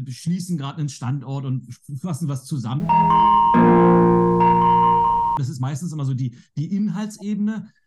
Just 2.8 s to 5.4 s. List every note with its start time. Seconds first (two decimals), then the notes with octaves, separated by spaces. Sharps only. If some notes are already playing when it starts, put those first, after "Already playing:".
Already playing: E3 G#3
2.89 A#5
3.10 C6
3.54 A#2 F3 A#3
4.40 A#5
4.61 C6
4.83 C6
5.04 C6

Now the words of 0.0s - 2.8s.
beschließen gerade einen Standort und fassen was zusammen.